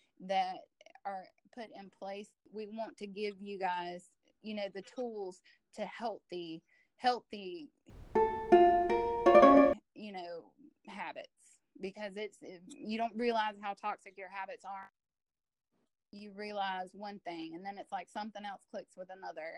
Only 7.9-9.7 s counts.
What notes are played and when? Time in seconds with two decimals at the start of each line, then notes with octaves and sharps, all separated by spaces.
8.15 A4
8.52 F4
8.89 A#4
9.26 F4 C#5
9.35 D5
9.42 C#4 C#5
9.57 D5